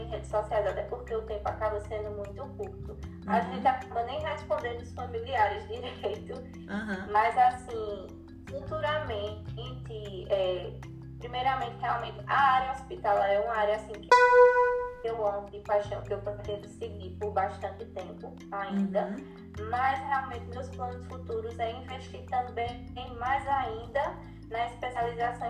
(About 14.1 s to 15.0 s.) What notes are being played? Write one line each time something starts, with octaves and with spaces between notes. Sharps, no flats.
B4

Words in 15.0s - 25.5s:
eu amo de paixão, que eu pretendo seguir por bastante tempo ainda. Uhum. Mas realmente meus planos futuros é investir também em mais ainda na especialização